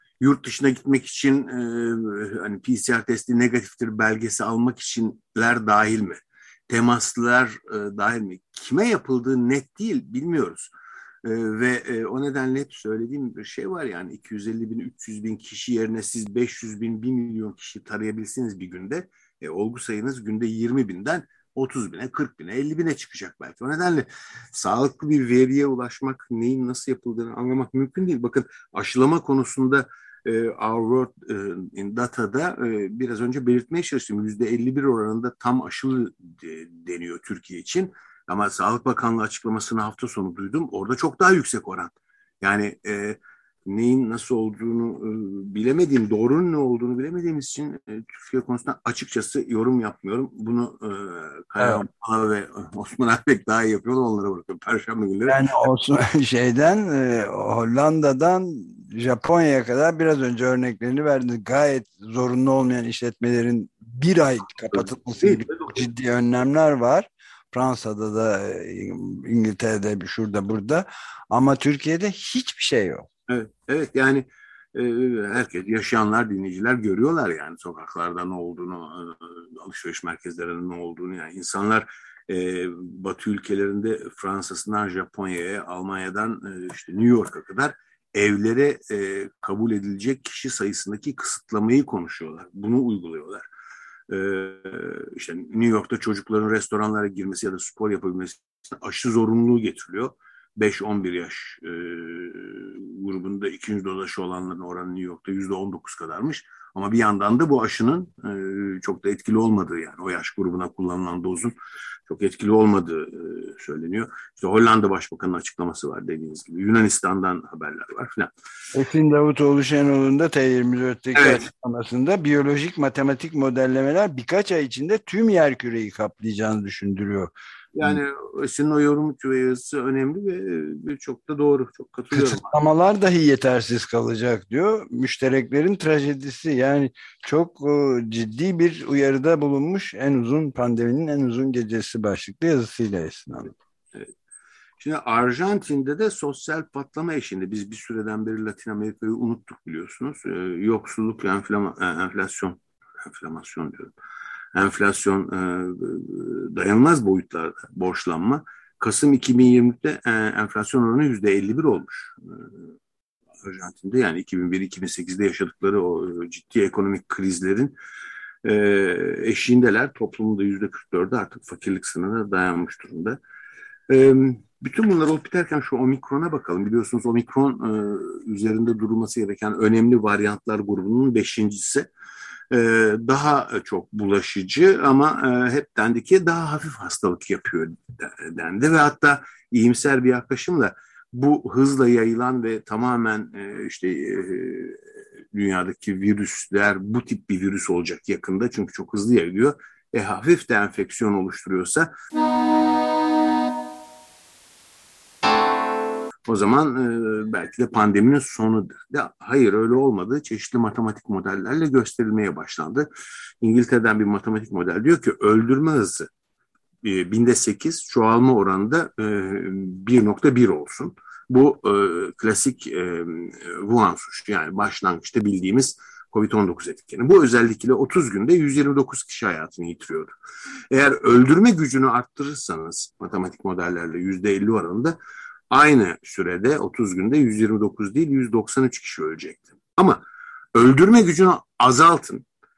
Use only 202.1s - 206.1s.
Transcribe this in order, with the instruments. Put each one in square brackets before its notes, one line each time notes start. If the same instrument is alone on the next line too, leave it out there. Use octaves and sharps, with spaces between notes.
[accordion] B3 D#4
[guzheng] A3 C4 D4 E4 F#4 A4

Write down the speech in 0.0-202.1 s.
yurt dışına gitmek için e, hani PCR testi negatiftir belgesi almak içinler dahil mi? Temaslılar e, dahil mi? Kime yapıldığı net değil bilmiyoruz. E, ve e, o nedenle hep söylediğim bir şey var yani 250 bin 300 bin kişi yerine siz 500 bin 1 milyon kişi tarayabilsiniz bir günde e, olgu sayınız günde 20 binden 30 bine, 40 bine, 50 bine çıkacak belki. O nedenle sağlıklı bir veriye ulaşmak, neyin nasıl yapıldığını anlamak mümkün değil. Bakın aşılama konusunda e, Our World e, in Data'da e, biraz önce belirtmeye çalıştım. %51 oranında tam aşılı de, deniyor Türkiye için. Ama Sağlık Bakanlığı açıklamasını hafta sonu duydum. Orada çok daha yüksek oran. Yani e, neyin nasıl olduğunu e, bilemediğim, doğrunun ne olduğunu bilemediğimiz için e, Türkiye konusunda açıkçası yorum yapmıyorum. Bunu e, Kaya evet. ve Osman Akbek daha iyi yapıyor. Onlara bırakıyorum. Perşembe günleri. Yani Osman şeyden e, Hollanda'dan Japonya'ya kadar biraz önce örneklerini verdi. Gayet zorunlu olmayan işletmelerin bir ay kapatılması gibi ciddi önlemler var. Fransa'da da İngiltere'de şurada burada ama Türkiye'de hiçbir şey yok. Evet, evet yani e, herkes yaşayanlar dinleyiciler görüyorlar yani sokaklarda ne olduğunu e, alışveriş merkezlerinde ne olduğunu yani insanlar e, Batı ülkelerinde Fransa'sından Japonya'ya Almanya'dan işte New York'a kadar evlere kabul edilecek kişi sayısındaki kısıtlamayı konuşuyorlar. Bunu uyguluyorlar. İşte New York'ta çocukların restoranlara girmesi ya da spor yapabilmesi aşı zorunluluğu getiriliyor. 5-11 yaş e, grubunda ikinci doz aşı olanların oranı New York'ta %19 kadarmış. Ama bir yandan da bu aşının e, çok da etkili olmadığı yani o yaş grubuna kullanılan dozun çok etkili olmadığı e, söyleniyor. İşte Hollanda Başbakanı'nın açıklaması var dediğiniz gibi. Yunanistan'dan haberler var filan. Esin Davutoğlu Şenol'un da T24'teki evet. açıklamasında biyolojik matematik modellemeler birkaç ay içinde tüm yer küreyi kaplayacağını düşündürüyor. Yani senin o yorum yazısı önemli ve, ve çok da doğru. Çok katılıyorum. Kısıtlamalar dahi yetersiz kalacak diyor. Müştereklerin trajedisi yani çok o, ciddi bir uyarıda bulunmuş en uzun pandeminin en uzun gecesi başlıklı yazısıyla Esin Hanım. Evet. Şimdi Arjantin'de de sosyal patlama eşinde biz bir süreden beri Latin Amerika'yı unuttuk biliyorsunuz. Ee, yoksulluk, enflama, e, enflasyon, enflamasyon diyorum enflasyon e, dayanılmaz boyutlarda borçlanma. Kasım 2020'de e, enflasyon oranı %51 olmuş. E, Arjantin'de yani 2001-2008'de yaşadıkları o e, ciddi ekonomik krizlerin e, eşiğindeler. Toplumda %44'de artık fakirlik sınırına dayanmış durumda. Bütün bunlar olup biterken şu omikrona bakalım. Biliyorsunuz omikron e, üzerinde durulması gereken önemli varyantlar grubunun beşincisi. E, daha çok bulaşıcı ama e, hep dendi ki daha hafif hastalık yapıyor dendi ve hatta iyimser bir yaklaşımla bu hızla yayılan ve tamamen e, işte dünyadaki virüsler bu tip bir virüs olacak yakında çünkü çok hızlı yayılıyor. E, hafif de enfeksiyon oluşturuyorsa